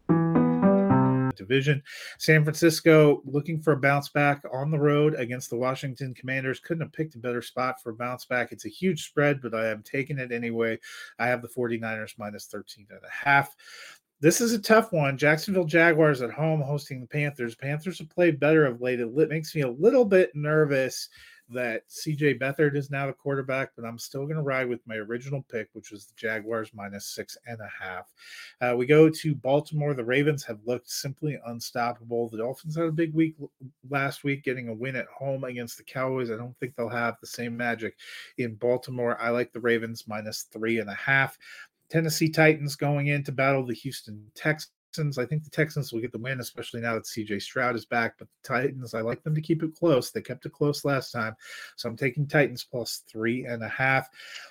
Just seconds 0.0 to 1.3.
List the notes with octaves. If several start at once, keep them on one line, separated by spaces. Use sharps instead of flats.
E3
B3
G3
C3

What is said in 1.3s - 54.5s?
division. San Francisco Francisco looking for a bounce back on the road against the Washington Commanders. Couldn't have picked a better spot for a bounce back. It's a huge spread, but I am taking it anyway. I have the 49ers minus 13 and a half. This is a tough one. Jacksonville Jaguars at home hosting the Panthers. Panthers have played better of late. It makes me a little bit nervous that CJ Beathard is now the quarterback, but I'm still going to ride with my original pick, which was the Jaguars minus six and a half. Uh, we go to Baltimore. The Ravens have looked simply unstoppable. The Dolphins had a big week last week, getting a win at home against the Cowboys. I don't think they'll have the same magic in Baltimore. I like the Ravens minus three and a half. Tennessee Titans going in to battle the Houston Texans. I think the Texans will get the win, especially now that CJ Stroud is back. But the Titans, I like them to keep it close. They kept it close last time. So I'm taking Titans plus three and a half.